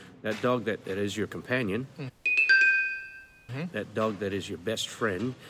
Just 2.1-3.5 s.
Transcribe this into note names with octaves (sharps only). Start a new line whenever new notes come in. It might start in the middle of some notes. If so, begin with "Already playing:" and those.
D#7
E7
G6
D#7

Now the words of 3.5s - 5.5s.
that dog that is your best friend